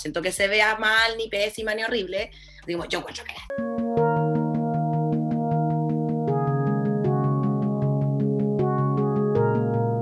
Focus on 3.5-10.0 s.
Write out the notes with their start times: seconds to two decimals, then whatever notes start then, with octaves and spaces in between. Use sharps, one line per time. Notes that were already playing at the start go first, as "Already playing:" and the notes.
Already playing: C#5
3.58 A#3
3.78 A#3
3.97 D#3 A#4
4.16 D#3
4.35 A#3
4.54 A#3
4.74 D#3
4.93 D#3
5.13 A#3
5.31 A#3
5.51 D#3
5.70 D#3
5.90 A#3
6.09 A#3
6.28 C#3 G#4
6.47 C#3
6.67 G#3
6.85 G#3
7.04 C#3 F#4
7.24 C#3
7.43 G#3
7.62 G#3
7.82 C#3
8.01 C#3
8.20 G#3
8.40 G#3
8.59 C#3 F#4
8.78 C#3
8.97 G#3 G#4
9.16 G#3
9.35 A#2 A#4
9.55 A#3
9.74 A#2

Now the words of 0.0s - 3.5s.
siento que se vea mal, ni pésima, ni horrible. Digo, yo encuentro que